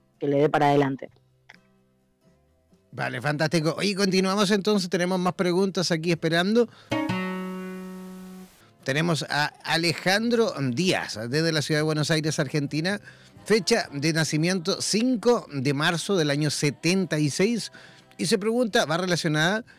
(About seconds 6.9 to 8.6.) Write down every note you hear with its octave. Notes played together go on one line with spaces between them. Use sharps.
C#4 D#4
F#3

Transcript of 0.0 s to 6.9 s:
que le dé para adelante. Vale, fantástico. Oye, continuamos entonces, tenemos más preguntas aquí esperando.